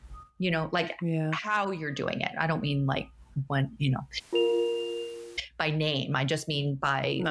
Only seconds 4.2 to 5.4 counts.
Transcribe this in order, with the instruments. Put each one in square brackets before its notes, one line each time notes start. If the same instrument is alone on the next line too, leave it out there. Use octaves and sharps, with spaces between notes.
[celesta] F4 A#4 F7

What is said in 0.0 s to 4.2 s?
you know like yeah. how you're doing it i don't mean like one you know